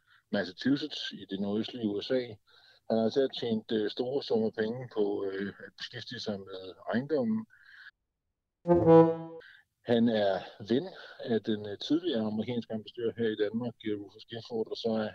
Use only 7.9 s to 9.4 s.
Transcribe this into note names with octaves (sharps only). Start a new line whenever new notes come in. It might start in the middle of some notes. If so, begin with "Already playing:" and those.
F3
F2
A2
E3